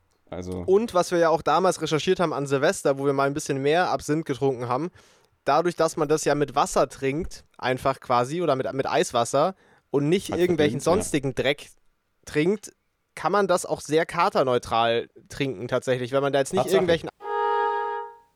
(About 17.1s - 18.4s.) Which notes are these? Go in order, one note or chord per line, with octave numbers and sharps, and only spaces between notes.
G#4 A#4